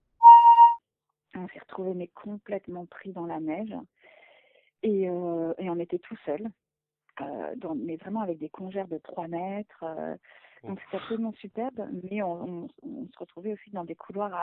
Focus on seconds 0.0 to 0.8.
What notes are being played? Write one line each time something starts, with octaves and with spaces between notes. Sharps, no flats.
A#5